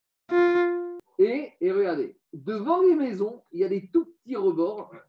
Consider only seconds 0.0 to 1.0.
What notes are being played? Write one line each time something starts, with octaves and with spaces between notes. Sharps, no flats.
F4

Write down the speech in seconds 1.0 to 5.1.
et, et regardez, devant les maisons, il y a des tout petits rebords